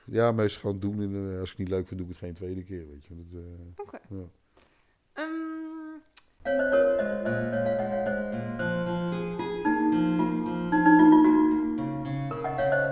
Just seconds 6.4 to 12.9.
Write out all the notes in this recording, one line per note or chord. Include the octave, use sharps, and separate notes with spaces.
C4 C#5 F5
C5 D#5
F4 A#4 C#5
G#3 C5 D#5
A#2 C5 D#5
G#3 C#5 F5
C#5 F5
G#3 D#5 F#5
C#5 F5
G#3 C5 D#5
A#2
F3 C5
F3
G#4
F4 G#4
A#3 D#4
F3
A#3 F4
F3
F3 D#4
D#4
A#3 F4
F4
A#3 F#4
A#3
C#3
C#3
C#3 A#4
D#5 F#5
C#3 C#5 F5
C5 D#5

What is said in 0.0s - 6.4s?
Ja, meestal gewoon doen. En eh, als ik het niet leuk vind, doe ik het geen tweede keer, weet je. Eh, Oké. ja. Ehm,